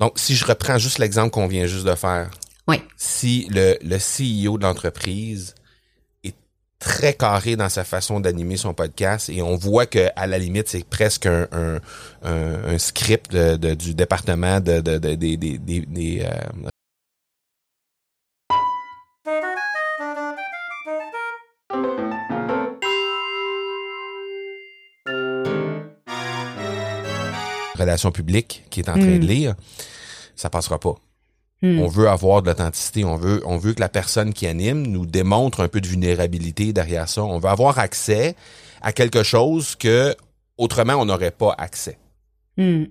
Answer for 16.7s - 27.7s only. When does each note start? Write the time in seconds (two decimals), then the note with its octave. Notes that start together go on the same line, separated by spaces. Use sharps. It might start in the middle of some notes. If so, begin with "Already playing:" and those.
18.50 B5
19.26 D#4
19.42 F#4
19.56 G#5
19.74 D#5
19.99 D4
20.16 D4
20.37 G5
20.52 F5
20.71 D6
20.86 D#4
21.00 A5
21.13 A#4
21.70 C4 G4
21.83 B3 C5
21.97 A2
22.11 A5
22.29 A#2 C#3 F3 F4
22.48 A3 B3 C4 A4 A#4 C#5
22.82 G4 B5 C6 E6 C7 F7
25.06 C3 F6 A6 F7
25.45 D3 D#3 G#3
26.06 B2 B3 F4 A#5 D6 G#6
26.53 G#2 G3 E5 A#6
27.03 E2 G#2 C#5 E6 G6 B6
27.32 G#4 F#5 A#5 D6 D7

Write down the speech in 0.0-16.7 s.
Donc, si je reprends juste l'exemple qu'on vient juste de faire, Oui. si le, le CEO de l'entreprise très carré dans sa façon d'animer son podcast et on voit que à la limite c'est presque un, un, un- un script de- de- du département de, de- de- des- des- des- des, euh,